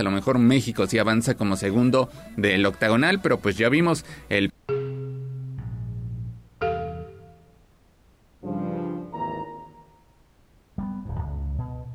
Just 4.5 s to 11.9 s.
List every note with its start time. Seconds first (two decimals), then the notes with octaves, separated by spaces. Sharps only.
4.69 C3 C4 G#4
5.58 A#1 G#2
6.61 E2 G2 C3 G4 A4 F5
8.43 G2 C#3 F3
9.13 G#1 D#2 D#3 E3 A#5
10.78 G3 A#3 B3
11.05 D1 G2
11.19 C#2
11.58 B2